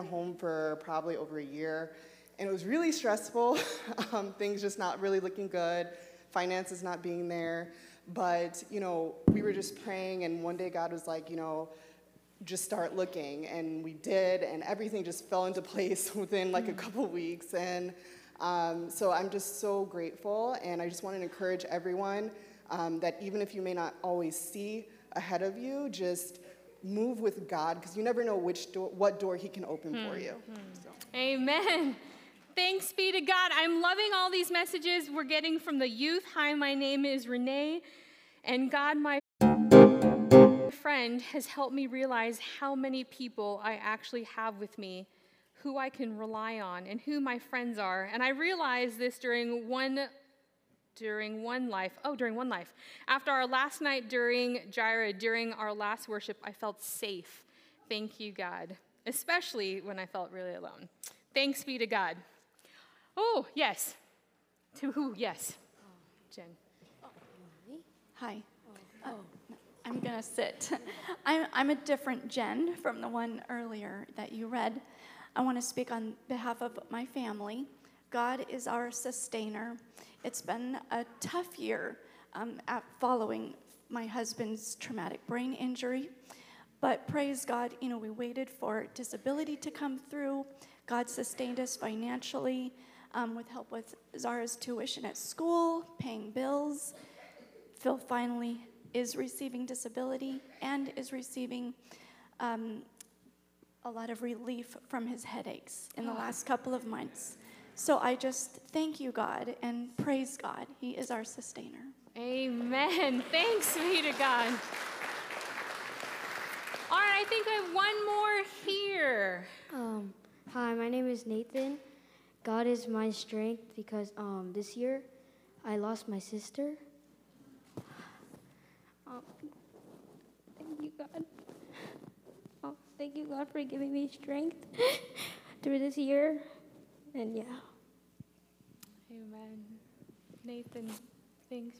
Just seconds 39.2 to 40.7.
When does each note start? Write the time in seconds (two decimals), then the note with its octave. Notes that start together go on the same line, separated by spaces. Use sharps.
39.41 D2
39.71 C3 D#3 G#3
40.02 D2
40.31 C3 D#3 G#3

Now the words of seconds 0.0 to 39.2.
a home for probably over a year, and it was really stressful. um, things just not really looking good, finances not being there. But you know, we were just praying, and one day God was like, you know, just start looking, and we did, and everything just fell into place within like a couple weeks, and. Um, so I'm just so grateful, and I just want to encourage everyone um, that even if you may not always see ahead of you, just move with God because you never know which door, what door He can open for you. So. Amen. Thanks be to God. I'm loving all these messages we're getting from the youth. Hi, my name is Renee. And God, my